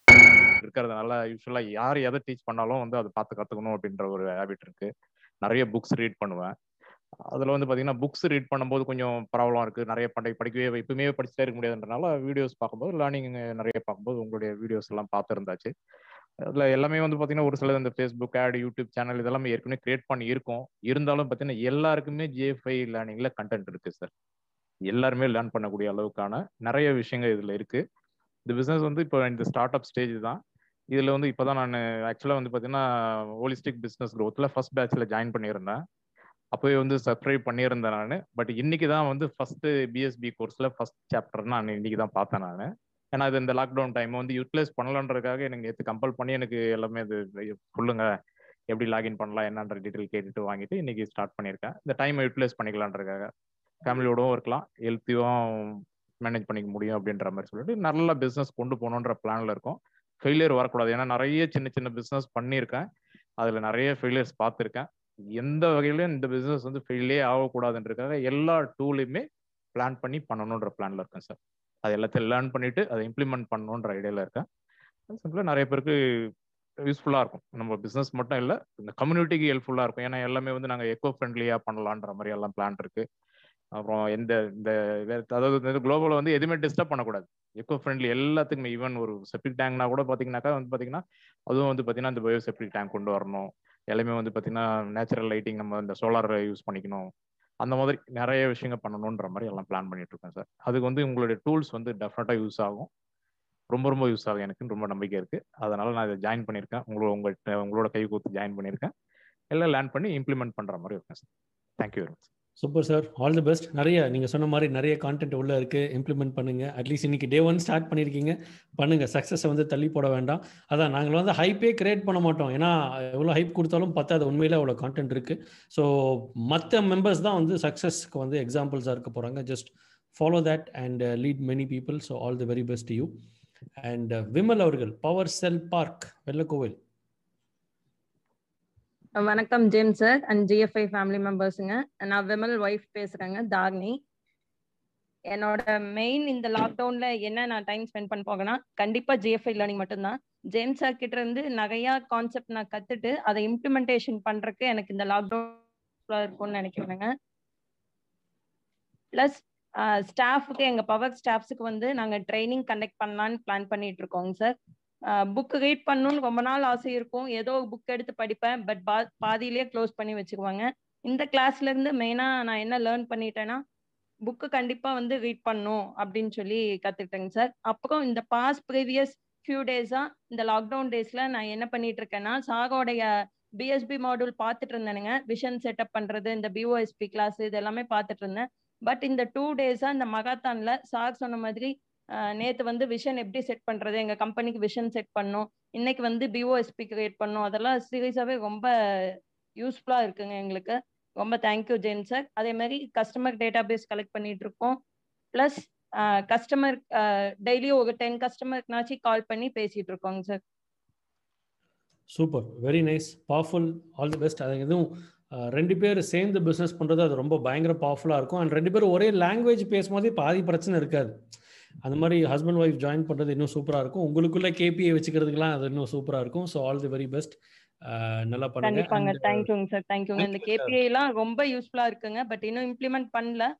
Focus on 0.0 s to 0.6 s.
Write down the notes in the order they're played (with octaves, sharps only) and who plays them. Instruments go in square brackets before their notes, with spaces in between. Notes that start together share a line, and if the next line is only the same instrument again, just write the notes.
[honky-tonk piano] C#7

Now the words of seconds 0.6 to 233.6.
இருக்கிறதுனால யூஸ்வலாக யார் எதை டீச் பண்ணாலும் வந்து அதை பார்த்து கற்றுக்கணும் அப்படின்ற ஒரு ஹேபிட் இருக்கு. நிறைய புக்ஸ் ரீட் பண்ணுவேன். அதில் வந்து பார்த்தீங்கன்னா புக்ஸ் ரீட் பண்ணும்போது கொஞ்சம் ப்ராப்ளம் இருக்குது நிறைய பண்டை படிக்கவே எப்பவுமே படிச்சுட்டே இருக்க முடியாதுன்றனால வீடியோஸ் பார்க்கும்போது லேர்னிங் நிறைய பார்க்கும்போது உங்களுடைய வீடியோஸ் எல்லாம் பார்த்துருந்தாச்சு. அதில் எல்லாமே வந்து பார்த்தீங்கன்னா ஒரு சிலது இந்த ஃபேஸ்புக் ஆட் யூடியூப் சேனல் இதெல்லாமே ஏற்கனவே கிரியேட் பண்ணி இருக்கும். இருந்தாலும் பார்த்தீங்கன்னா எல்லாருக்குமே ஜேஎஃப்ஐ லேர்னிங்கில் கண்டென்ட் இருக்குது சார் எல்லாருமே லேர்ன் பண்ணக்கூடிய அளவுக்கான நிறைய விஷயங்கள் இதுல இருக்கு. இந்த பிசினஸ் வந்து இப்போ இந்த ஸ்டார்ட் அப் ஸ்டேஜ் தான். இதில் வந்து இப்போதான் நான் ஆக்சுவலா வந்து பார்த்தீங்கன்னா ஹோலிஸ்டிக் பிஸ்னஸ் க்ரோத்தில் ஃபர்ஸ்ட் பேட்சில் ஜாயின் பண்ணியிருந்தேன். அப்போவே வந்து சப்ஸ்கிரைப் பண்ணியிருந்தேன் நான். பட் இன்னைக்கு தான் வந்து ஃபர்ஸ்ட் பிஎஸ்பி கோர்ஸில் ஃபர்ஸ்ட் சாப்டர் நான் இன்னைக்கு தான் பார்த்தேன் நான். ஏன்னா அது இந்த லாக்டவுன் டைம் வந்து யூட்டிலைஸ் பண்ணலான்றதுக்காக எனக்கு நேற்று கம்பல் பண்ணி எனக்கு எல்லாமே இது சொல்லுங்க எப்படி லாகின் பண்ணலாம் என்னன்ற டீட்டெயில் கேட்டுட்டு வாங்கிட்டு இன்னைக்கு ஸ்டார்ட் பண்ணியிருக்கேன். இந்த டைமை யூட்டிலைஸ் பண்ணிக்கலான்றதுக்காக. ஃபேமிலியோடவும் இருக்கலாம். ஹெல்த்தியும் மேனேஜ் பண்ணிக்க முடியும் அப்படின்ற மாதிரி சொல்லிட்டு நல்ல பிஸ்னஸ் கொண்டு போகணுன்ற பிளான்ல இருக்கும். ஃபெயிலியர் வரக்கூடாது. ஏன்னா நிறைய சின்ன சின்ன பிஸ்னஸ் பண்ணியிருக்கேன். அதில் நிறைய ஃபெயிலியர்ஸ் பார்த்துருக்கேன். எந்த வகையிலும் இந்த பிஸ்னஸ் வந்து ஃபெயிலே ஆகக்கூடாதுன்றதுக்காக எல்லா டூலையுமே பிளான் பண்ணி பண்ணணுன்ற பிளான்ல இருக்கேன் சார் அது எல்லாத்தையும் லேர்ன் பண்ணிட்டு அதை இம்ப்ளிமெண்ட் பண்ணணுன்ற ஐடியாவில் இருக்கேன். சிம்பிளாக நிறைய பேருக்கு யூஸ்ஃபுல்லாக இருக்கும். நம்ம பிஸ்னஸ் மட்டும் இல்லை இந்த கம்யூனிட்டிக்கு ஹெல்ப்ஃபுல்லாக இருக்கும். ஏன்னா எல்லாமே வந்து நாங்கள் எக்கோ ஃப்ரெண்ட்லியாக பண்ணலான்ற மாதிரி எல்லாம் பிளான் இருக்குது அப்புறம் எந்த இந்த அதாவது இந்த குளோபலில் வந்து எதுவுமே டிஸ்டர்ப் பண்ணக்கூடாது. எக்கோ ஃப்ரெண்ட்லி எல்லாத்துக்குமே ஈவன் ஒரு செப்டிக் டேங்க்னா கூட பார்த்தீங்கன்னாக்கா வந்து பார்த்தீங்கன்னா அதுவும் வந்து பார்த்தீங்கன்னா இந்த பயோ செப்டிக் டேங்க் கொண்டு வரணும். எல்லாமே வந்து பார்த்தீங்கன்னா நேச்சுரல் லைட்டிங் நம்ம இந்த சோலார் யூஸ் பண்ணிக்கணும். அந்த மாதிரி நிறைய விஷயங்கள் பண்ணணுன்ற மாதிரி எல்லாம் பிளான் பண்ணிட்டு இருக்கேன் சார் அதுக்கு வந்து உங்களுடைய டூல்ஸ் வந்து டெஃபினட்டாக யூஸ் ஆகும். ரொம்ப ரொம்ப யூஸ் ஆகும். எனக்கு ரொம்ப நம்பிக்கை இருக்கு. அதனால நான் இதை ஜாயின் பண்ணியிருக்கேன். உங்களோட உங்கள்கிட்ட உங்களோட கை கூத்து ஜாயின் பண்ணியிருக்கேன். எல்லாம் லேர்ன் பண்ணி இம்ப்ளிமெண்ட் பண்ணுற மாதிரி இருக்கேன் sir thank you very much super sir all the best நிறைய நீங்கள் சொன்ன மாதிரி நிறைய கான்டென்ட் உள்ளே இருக்குது இம்ப்ளிமெண்ட் பண்ணுங்க. அட்லீஸ்ட் இன்னைக்கு டே ஒன் ஸ்டார்ட் பண்ணியிருக்கீங்க பண்ணுங்கள் சக்ஸஸை வந்து தள்ளி போட வேண்டாம். அதான் நாங்கள் வந்து ஹைப்பே கிரியேட் பண்ண மாட்டோம். ஏன்னா எவ்வளோ ஹைப் கொடுத்தாலும் பத்தாது. உண்மையில் அவ்வளோ கான்டென்ட் இருக்குது ஸோ மற்ற மெம்பர்ஸ் தான் வந்து சக்ஸஸ்க்கு வந்து எக்ஸாம்பிள்ஸாக இருக்க போகிறாங்க just follow that and lead many people so all the very best you and Vimal அவர்கள் பவர் செல் பார்க் வெள்ளக்கோவில். வணக்கம் James sir and GFI family மெம்பர்ஸுங்க நான் விமல் ஒய்ஃப் பேசுறேங்க தார்னி. என்னோட மெயின் இந்த லாக்டவுன்ல என்ன நான் டைம் ஸ்பெண்ட் பண்ண போகனா கண்டிப்பா ஜிஎஃப்ஐ லேர்னிங் மட்டும்தான். ஜேம்ஸ் சார் கிட்ட இருந்து நிறைய கான்செப்ட் நான் கத்துட்டு அதை இம்ப்ளிமெண்டேஷன் பண்றதுக்கு எனக்கு இந்த லாக்டவுன் இருக்கும்னு நினைக்கிறேங்க பிளஸ் ஸ்டாஃபுக்கு எங்க பவர் ஸ்டாஃப்ஸுக்கு வந்து நாங்க ட்ரைனிங் கண்டக்ட் பண்ணலான்னு பிளான் பண்ணிட்டு இருக்கோங்க சார் புக் ரீட் பண்ணணும்னு ரொம்ப நாள் ஆசை இருக்கும். ஏதோ புக் எடுத்து படிப்பேன். பட் பா பாதியிலேயே க்ளோஸ் பண்ணி வச்சுக்குவாங்க. இந்த கிளாஸ்ல இருந்து மெயினா நான் என்ன லேர்ன் பண்ணிட்டேன்னா புக்கு கண்டிப்பா வந்து ரீட் பண்ணும் அப்படின்னு சொல்லி கத்துக்கிட்டேங்க சார் அப்புறம் இந்த பாஸ் ப்ரீவியஸ் ஃபியூ டேஸா இந்த லாக்டவுன் டேஸ்ல நான் என்ன பண்ணிட்டு இருக்கேன்னா சாகோடைய பிஎஸ்பி மாடியூல் பார்த்துட்டு இருந்தேனுங்க. விஷன் செட்டப் பண்றது இந்த பிஓஎஸ்பி கிளாஸ் இது எல்லாமே பார்த்துட்டு இருந்தேன். பட் இந்த டூ டேஸா இந்த மகாத்தான்ல சார் சொன்ன மாதிரி நேத்து வந்து விஷன் எப்படி செட் பண்றது? எங்க கம்பெனிக்கு விஷன் செட் பண்ணும். இன்னைக்கு வந்து பிஓஎஸ்பி கிரியேட் பண்ணும். அதெல்லாம் சீரியஸாவே ரொம்ப யூஸ்ஃபுல்லா இருக்குங்க எங்களுக்கு. ரொம்ப தேங்க்யூ ஜெயின் சார் அதே மாதிரி கஸ்டமர் டேட்டா பேஸ் கலெக்ட் பண்ணிட்டு இருக்கோம். பிளஸ் கஸ்டமர் டெய்லி ஒரு டென் கஸ்டமருக்குனாச்சும் கால் பண்ணி பேசிட்டு இருக்கோங்க sir super. Very nice powerful all the best அது எதுவும் ரெண்டு பேர் சேர்ந்து பிஸ்னஸ் பண்ணுறது அது ரொம்ப பயங்கர பவர்ஃபுல்லாக இருக்கும். அண்ட் ரெண்டு பேரும் ஒரே லாங்குவேஜ் பேசும்போது பாதி பிரச்சனை இருக்காது. அந்த மாதிரி ஹஸ்பண்ட் ஒய்ஃப் ஜாயின் பண்ணுறது இன்னும் சூப்பராக இருக்கும். உங்களுக்குள்ள கேபிஐ வச்சுக்கிறதுக்குலாம் அது இன்னும் சூப்பராக இருக்கும். So all the very best நல்லா பண்ணுங்க. தேங்க்யூங்க சார் தேங்க்யூங்க இந்த கேபிஐ எல்லாம் ரொம்ப யூஸ்ஃபுல்லா இருக்குங்க. பட் இன்னும் இம்ப்ளிமெண்ட் பண்ணல.